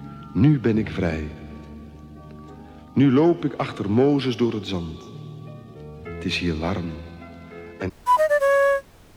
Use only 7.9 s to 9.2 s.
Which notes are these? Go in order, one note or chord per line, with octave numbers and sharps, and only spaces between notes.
B5
D#5
D5
C#5